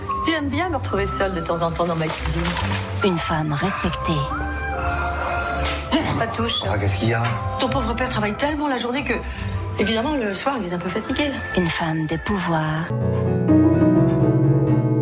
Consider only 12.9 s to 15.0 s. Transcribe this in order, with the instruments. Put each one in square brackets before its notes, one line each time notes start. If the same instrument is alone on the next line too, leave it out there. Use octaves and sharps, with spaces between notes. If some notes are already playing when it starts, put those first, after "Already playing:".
Already playing: [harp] B2 A3 C#4
F#2
E3 B3 F#4
[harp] F#2 [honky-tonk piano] D#4
[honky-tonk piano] E4
[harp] E3 B3 F#4
[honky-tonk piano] D#4
[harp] C#2 [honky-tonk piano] E4
[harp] B2 A3 D#4
C#2
B2 A3 D#4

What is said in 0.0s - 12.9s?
J'aime bien me retrouver seule de temps en temps dans ma cuisine. Une femme respectée. Pas de touche. Ah, qu'est-ce qu'il y a Ton pauvre père travaille tellement la journée que, évidemment, le soir, il est un peu fatigué. Une femme de pouvoir.